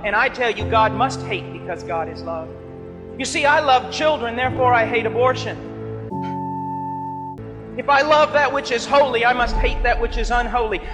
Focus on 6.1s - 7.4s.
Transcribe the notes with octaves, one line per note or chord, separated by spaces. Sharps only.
F#2 C#3 F#3 A5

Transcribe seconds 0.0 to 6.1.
And I tell you, God must hate because God is love. You see, I love children, therefore I hate abortion.